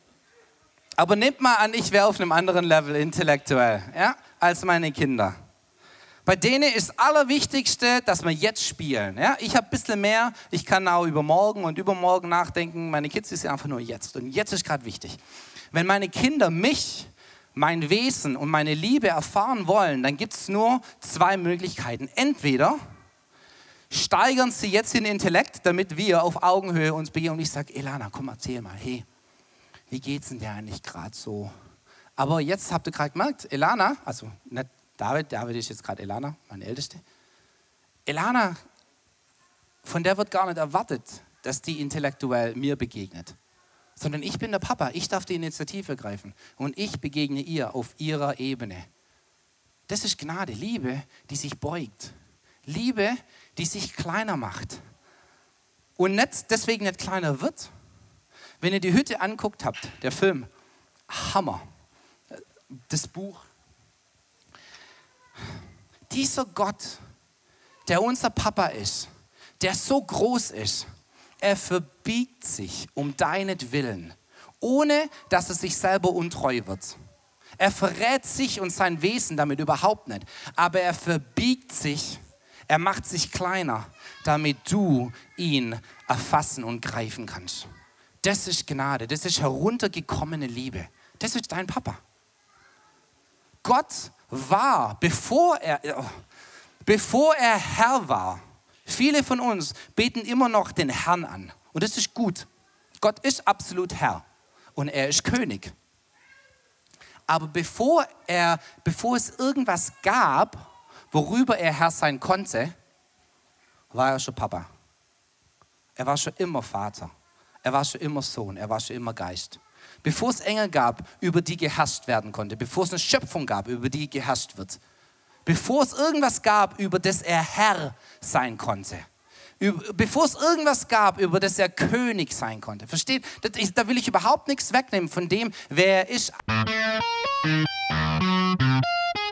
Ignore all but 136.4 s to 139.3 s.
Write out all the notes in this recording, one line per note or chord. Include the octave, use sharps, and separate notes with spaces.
A2
A3
A#4
C#5
D#3
G5
D#2
F#3
C3
F5
G#4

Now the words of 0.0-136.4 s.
Aber nehmt mal an, ich wäre auf einem anderen Level intellektuell ja, als meine Kinder. Bei denen ist das Allerwichtigste, dass wir jetzt spielen. Ja? Ich habe ein bisschen mehr, ich kann auch über morgen und übermorgen nachdenken. Meine Kids ist einfach nur jetzt. Und jetzt ist gerade wichtig. Wenn meine Kinder mich, mein Wesen und meine Liebe erfahren wollen, dann gibt es nur zwei Möglichkeiten. Entweder steigern sie jetzt den Intellekt, damit wir auf Augenhöhe uns begegnen. Und ich sage, Elana, komm, erzähl mal, hey, wie geht's denn dir eigentlich gerade so? Aber jetzt habt ihr gerade gemerkt, Elana, also nicht David, David ist jetzt gerade Elana, meine Älteste. Elana, von der wird gar nicht erwartet, dass die intellektuell mir begegnet. Sondern ich bin der Papa, ich darf die Initiative ergreifen und ich begegne ihr auf ihrer Ebene. Das ist Gnade, Liebe, die sich beugt. Liebe, die sich kleiner macht. Und nicht, deswegen nicht kleiner wird. Wenn ihr die Hütte anguckt habt, der Film, Hammer. Das Buch dieser Gott, der unser Papa ist, der so groß ist, er verbiegt sich um deinetwillen, ohne dass er sich selber untreu wird. Er verrät sich und sein Wesen damit überhaupt nicht, aber er verbiegt sich, er macht sich kleiner, damit du ihn erfassen und greifen kannst. Das ist Gnade, das ist heruntergekommene Liebe. Das ist dein Papa. Gott war, bevor er, oh, bevor er Herr war. Viele von uns beten immer noch den Herrn an. Und das ist gut. Gott ist absolut Herr und er ist König. Aber bevor, er, bevor es irgendwas gab, worüber er Herr sein konnte, war er schon Papa. Er war schon immer Vater. Er war schon immer Sohn. Er war schon immer Geist. Bevor es Engel gab, über die geherrscht werden konnte, bevor es eine Schöpfung gab, über die geherrscht wird, bevor es irgendwas gab, über das er Herr sein konnte, bevor es irgendwas gab, über das er König sein konnte. Versteht? Da will ich überhaupt nichts wegnehmen von dem, wer er ist.